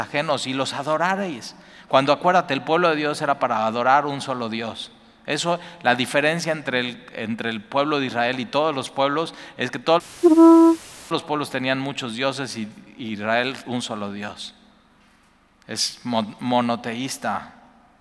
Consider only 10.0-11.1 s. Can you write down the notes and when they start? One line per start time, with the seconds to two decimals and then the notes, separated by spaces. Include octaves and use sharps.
10.23 F4
10.29 D#4
10.35 E4